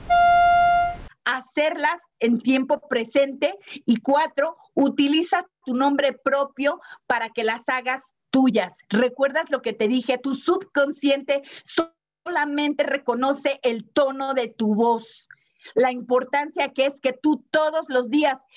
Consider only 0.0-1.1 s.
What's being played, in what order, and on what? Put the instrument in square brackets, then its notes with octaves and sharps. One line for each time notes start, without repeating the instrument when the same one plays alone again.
[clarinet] F5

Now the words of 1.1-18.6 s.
hacerlas en tiempo presente. Y cuatro, utiliza tu nombre propio para que las hagas tuyas. ¿Recuerdas lo que te dije? Tu subconsciente solamente reconoce el tono de tu voz. La importancia que es que tú todos los días